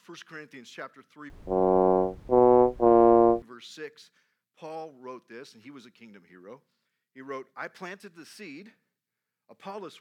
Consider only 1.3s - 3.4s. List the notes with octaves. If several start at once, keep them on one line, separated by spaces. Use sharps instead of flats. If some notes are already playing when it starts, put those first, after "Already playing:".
F#2
B2
A#2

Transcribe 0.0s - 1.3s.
1 Corinthians chapter 3,